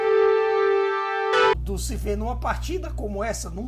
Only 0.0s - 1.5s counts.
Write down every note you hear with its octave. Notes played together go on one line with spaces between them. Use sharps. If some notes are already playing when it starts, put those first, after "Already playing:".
Already playing: G4 A4
A4 B4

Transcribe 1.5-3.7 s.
do, se vê numa partida como essa, num